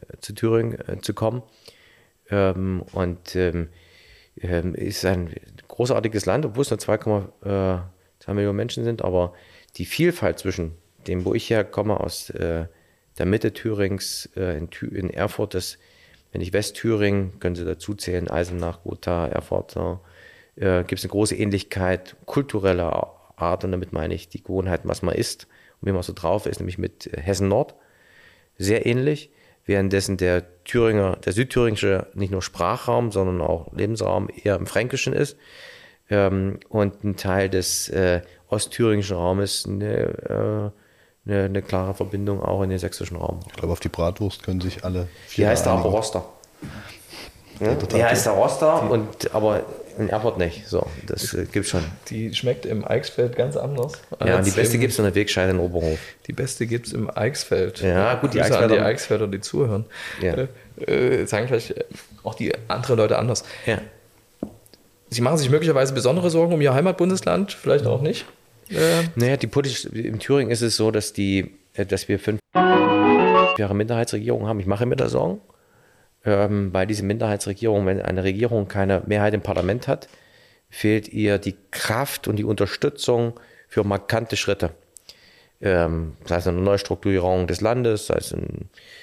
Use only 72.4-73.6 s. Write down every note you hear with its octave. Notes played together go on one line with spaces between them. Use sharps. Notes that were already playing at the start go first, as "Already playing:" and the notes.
F#3 F#4
G#2 B4
G#2 B4
B3 G#4
F#3 A4
C#5